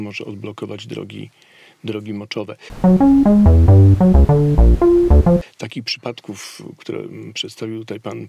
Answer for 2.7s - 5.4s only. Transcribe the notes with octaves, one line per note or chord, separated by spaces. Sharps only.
F#3
C#4
G#3
E2
G2
F#3
C#2
D3
A#1
F4
D2
F3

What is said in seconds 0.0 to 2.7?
może odblokować drogi drogi moczowe.